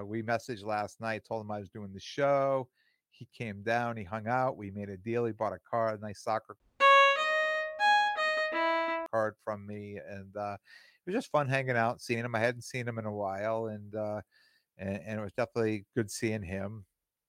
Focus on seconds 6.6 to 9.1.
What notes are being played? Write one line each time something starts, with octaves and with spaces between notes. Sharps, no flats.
C#5
D#5
G#5
D#5
E4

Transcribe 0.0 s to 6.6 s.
we messaged last night, told him I was doing the show. He came down, he hung out. We made a deal. He bought a card, a nice soccer